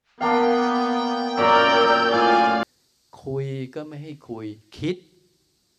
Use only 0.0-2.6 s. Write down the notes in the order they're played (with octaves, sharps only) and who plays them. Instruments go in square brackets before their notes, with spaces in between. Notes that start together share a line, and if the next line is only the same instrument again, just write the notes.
[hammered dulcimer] A#3 D4 F5 [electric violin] B3 [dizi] G5
[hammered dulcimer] F#2 A#2 [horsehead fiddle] A#4 D5 [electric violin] E6 G6
[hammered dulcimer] A2 [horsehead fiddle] F4 [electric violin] D5 F5 [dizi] G#5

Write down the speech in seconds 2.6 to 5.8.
คุยก็ไม่ให้คุยคิด